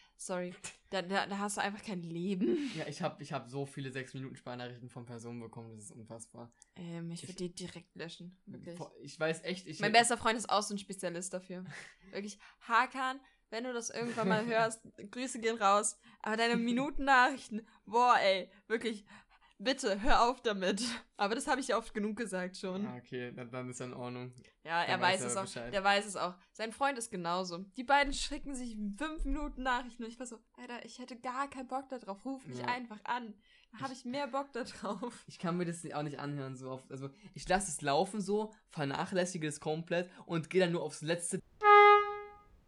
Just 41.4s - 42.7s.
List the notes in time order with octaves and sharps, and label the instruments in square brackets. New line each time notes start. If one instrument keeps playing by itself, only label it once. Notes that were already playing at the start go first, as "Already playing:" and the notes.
[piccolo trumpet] G#4